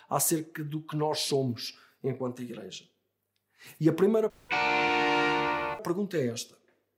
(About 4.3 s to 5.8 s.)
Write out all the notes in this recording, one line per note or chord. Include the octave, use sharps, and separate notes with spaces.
D4 F4 F#4 A#4